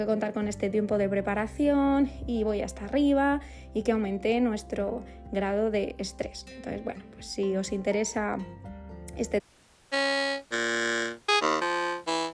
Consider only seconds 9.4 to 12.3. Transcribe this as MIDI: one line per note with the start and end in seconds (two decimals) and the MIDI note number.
9.92 10.36 61
10.52 11.11 46
11.29 11.40 68
11.41 11.57 39
11.61 11.97 53
12.08 12.27 52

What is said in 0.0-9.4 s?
que contar con este tiempo de preparación y voy hasta arriba y que aumente nuestro grado de estrés. Entonces, bueno, pues si os interesa este